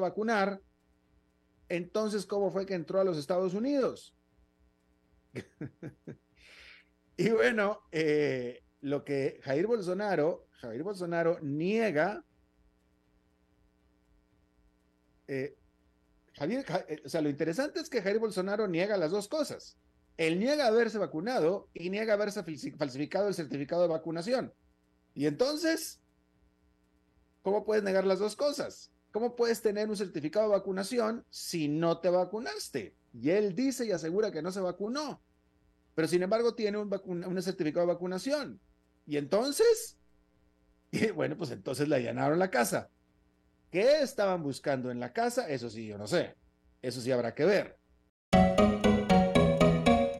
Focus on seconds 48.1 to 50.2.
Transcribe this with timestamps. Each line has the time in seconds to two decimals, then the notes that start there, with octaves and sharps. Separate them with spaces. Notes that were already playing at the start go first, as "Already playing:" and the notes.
48.33 F#3 E5
48.58 G#2 D#5
48.84 G#2 B4
49.10 F#3 A#4
49.36 E2 C#5
49.61 E2 D#5
49.86 A#3 C#5